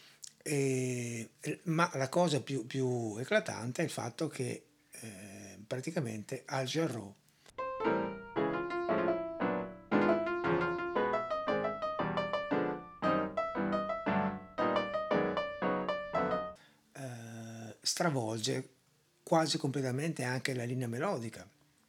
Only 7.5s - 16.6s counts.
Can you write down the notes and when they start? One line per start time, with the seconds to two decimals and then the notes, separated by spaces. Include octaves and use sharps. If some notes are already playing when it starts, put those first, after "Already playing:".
7.58 C5
7.80 A4
7.84 A2 E3 G3 C4 A#4
8.36 C#3 E3 G#3 G#4
8.53 F4
8.70 F4
8.89 A2 F3 G#3 C#4 E4
8.98 F4
9.08 E4
9.40 A#2 F#3 B3 D4
9.91 G#2 D#3 G#3 B3 D4 F4
10.01 F4
10.09 E4
10.26 F4
10.44 E2 C#3 F3 F4
10.61 F4
10.78 F4
10.95 B2 G#3 B3 B4
11.13 E5
11.30 D#5
11.47 G#2 D#3 G#3 C4 D5
11.64 E5
11.82 D#5
11.99 E2 B2 G3 D5
12.17 D5
12.33 D5
12.51 D3 F3 G#3 B3 D4
13.02 F#2 D#3 G3 C4 D#4 D#5
13.37 E5
13.55 G2 E3 G3 B3
13.72 D#5
13.89 E5
14.06 G2 D3 F#3 A3 D4
14.58 A#2 G3 B3 D#4 D#5
14.76 D5
14.94 D#5
15.11 F#2 D#3 G#3 B3 D5
15.37 D5
15.62 C#3 F#3 B3 D#4 C#5
15.88 D5
16.13 F2 D3 F#3 B3 E5
16.31 D#5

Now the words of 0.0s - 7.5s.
E, ma la cosa più, più, eclatante è il fatto che eh, praticamente Al Jarreau